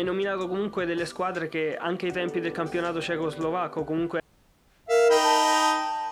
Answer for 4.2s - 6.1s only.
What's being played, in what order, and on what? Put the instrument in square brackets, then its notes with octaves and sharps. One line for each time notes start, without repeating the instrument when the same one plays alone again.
[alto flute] A#4 [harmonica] E5 F5
[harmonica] D#4 G5 B5
[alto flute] A5
A5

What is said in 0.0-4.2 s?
nominato comunque delle squadre che anche ai tempi del campionato cecoslovacco comunque